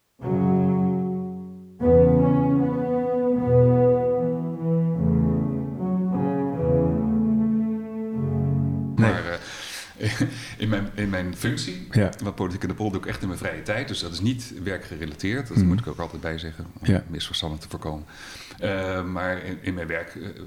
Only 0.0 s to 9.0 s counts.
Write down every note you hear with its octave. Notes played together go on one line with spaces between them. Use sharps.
F#2 C#3 F#3
E2 C#3 B3
C#4
B3
E2 B2 B3
E3
E3
E2 C#3 A3
F#3
C#3
E2 C#3 E3
A3
F#2 C#3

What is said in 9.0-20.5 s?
Nee. Maar in mijn, in mijn functie. Ja. Want politiek in de pol doe ik echt in mijn vrije tijd. Dus dat is niet werkgerelateerd. Dat mm. moet ik ook altijd bij zeggen. Om ja. misverstanden te voorkomen. Uh, maar in, in, mijn werk uh,